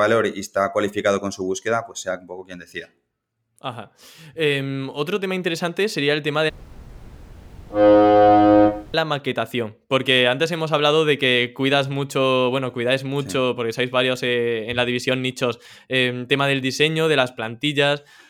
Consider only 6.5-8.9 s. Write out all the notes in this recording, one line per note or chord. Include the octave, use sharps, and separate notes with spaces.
G#2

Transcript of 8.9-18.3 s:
la maquetación, porque antes hemos hablado de que cuidas mucho, bueno, cuidáis mucho, porque sois varios eh, en la división nichos, eh, tema del diseño, de las plantillas.